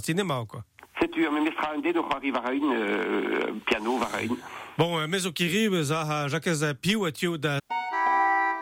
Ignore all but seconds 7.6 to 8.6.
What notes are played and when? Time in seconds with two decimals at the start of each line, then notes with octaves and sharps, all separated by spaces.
7.70 F#5 A#5
7.92 E4 G4
8.06 G5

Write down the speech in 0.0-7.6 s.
cinéma, quoi. Setu, me mestra un den o c'hoari var un euh, piano var un. Bon, euh, mais o kiri, beus a Jacques a piou a tio da